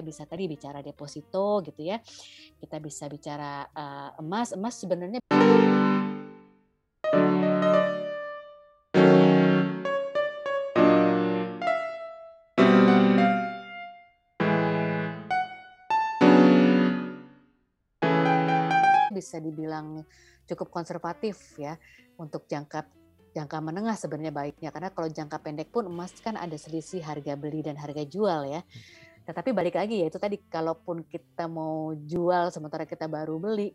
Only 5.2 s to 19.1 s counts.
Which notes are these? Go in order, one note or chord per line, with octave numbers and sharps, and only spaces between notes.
D3 G3 B3 A4
A#4
A4
D#5
D3 F#3 A3 D5
D#5
D#5
D5
D#3 F#3 A3 C#4
C#5
D5
C#5
A#2 F#3 A#3 D4 D#5
F5
E5
B2 G3 C4 E5
F#5
F5
A2 E3 G#3
F#5
A5
C#3 F#3 B3 D4
C#3 E3 A3 G#5
G5
G5
G5
G5
G#5